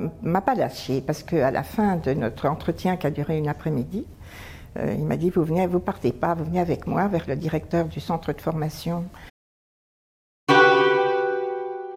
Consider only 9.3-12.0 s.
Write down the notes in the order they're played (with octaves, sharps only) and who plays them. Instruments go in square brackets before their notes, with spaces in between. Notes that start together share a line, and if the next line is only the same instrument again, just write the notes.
[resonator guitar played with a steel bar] F#4 G4 B4 G5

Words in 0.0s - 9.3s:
m'a pas lâché parce qu'à la fin de notre entretien qui a duré une après-midi, euh, il m'a dit vous venez, vous partez pas, vous venez avec moi vers le directeur du centre de formation